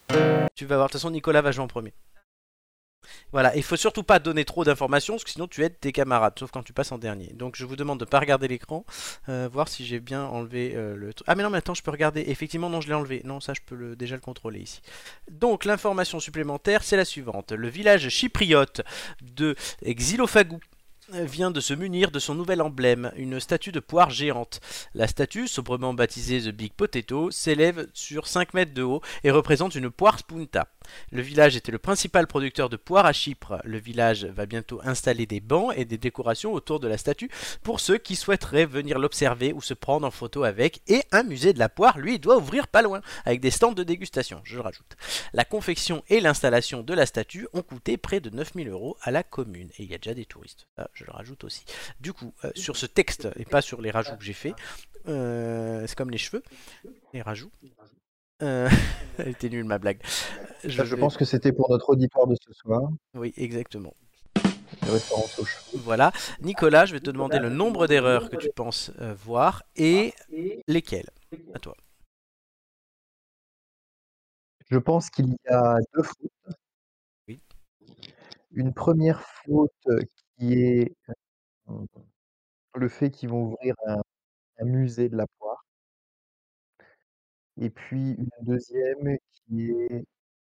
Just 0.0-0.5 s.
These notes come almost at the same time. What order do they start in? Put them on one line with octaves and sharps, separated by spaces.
C3 D#3 F#3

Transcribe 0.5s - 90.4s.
Tu vas voir, de toute façon, Nicolas va jouer en premier. Voilà, il faut surtout pas donner trop d'informations, parce que sinon tu aides tes camarades, sauf quand tu passes en dernier. Donc je vous demande de pas regarder l'écran, euh, voir si j'ai bien enlevé euh, le truc. Ah mais non, mais attends, je peux regarder. Effectivement, non, je l'ai enlevé. Non, ça, je peux déjà le contrôler ici. Donc l'information supplémentaire, c'est la suivante. Le village chypriote de Xylophagu euh, vient de se munir de son nouvel emblème, une statue de poire géante. La statue, sobrement baptisée The Big Potato, s'élève sur 5 mètres de haut et représente une poire spunta. Le village était le principal producteur de poire à Chypre. Le village va bientôt installer des bancs et des décorations autour de la statue pour ceux qui souhaiteraient venir l'observer ou se prendre en photo avec. Et un musée de la poire, lui, doit ouvrir pas loin, avec des stands de dégustation, je rajoute. La confection et l'installation de la statue ont coûté près de 9000 euros à la commune. Et il y a déjà des touristes, ça je le rajoute aussi. Du coup, euh, sur ce texte, et pas sur les rajouts que j'ai fait, euh, c'est comme les cheveux, les rajouts. Euh, Elle était nulle ma blague. Je, vais- pense que c'était pour notre auditoire de ce soir, Oui, exactement. aux cheveux. Voilà. Nicolas, je vais te demander le nombre d'erreurs que tu penses euh, voir et lesquelles. À toi. Je pense qu'il y a deux fautes. Oui. Une première faute qui est le fait qu'ils vont ouvrir un, un musée de la poire. Et puis une deuxième qui est